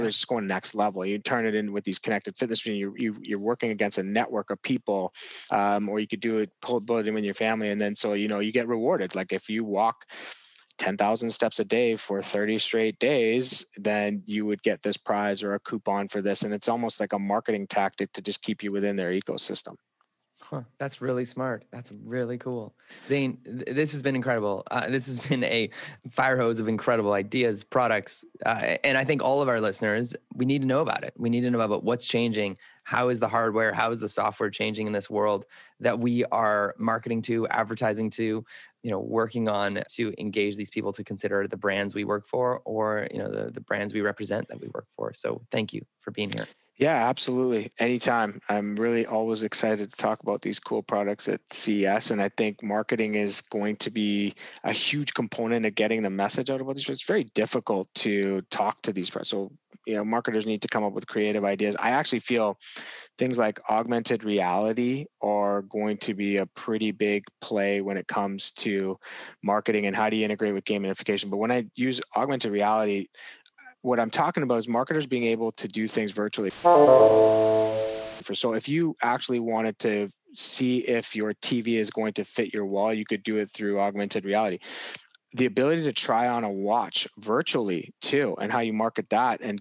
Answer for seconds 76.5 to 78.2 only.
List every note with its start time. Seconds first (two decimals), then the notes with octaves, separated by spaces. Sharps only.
76.65 F3
76.75 D3
76.87 C3
76.99 A2
77.09 A2